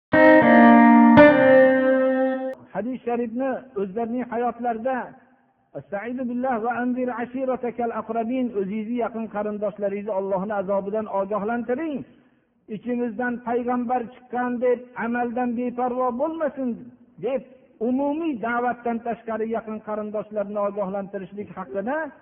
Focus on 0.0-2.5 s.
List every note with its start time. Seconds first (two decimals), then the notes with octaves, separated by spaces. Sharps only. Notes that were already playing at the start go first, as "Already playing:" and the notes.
0.13 C4 D#4
0.42 A#3 D4
1.17 D4
1.29 C4